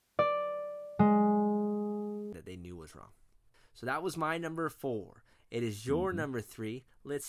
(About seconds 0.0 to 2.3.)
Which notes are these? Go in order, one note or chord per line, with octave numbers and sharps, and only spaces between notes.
D5
G#3